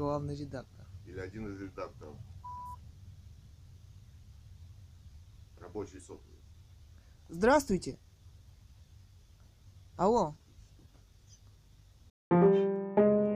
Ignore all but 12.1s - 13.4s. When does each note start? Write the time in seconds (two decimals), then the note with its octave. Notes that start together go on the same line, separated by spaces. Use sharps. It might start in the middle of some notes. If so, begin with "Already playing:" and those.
12.31 F3
12.41 G3
12.97 G#3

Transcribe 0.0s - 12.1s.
главный редактор. Или один из редакторов. Рабочий сотовый. Здравствуйте. Алло.